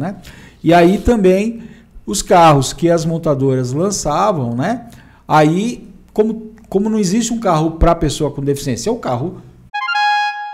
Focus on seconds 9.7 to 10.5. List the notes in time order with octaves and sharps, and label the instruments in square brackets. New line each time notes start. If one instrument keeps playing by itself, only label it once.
[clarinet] G#5
C6
F6
G#5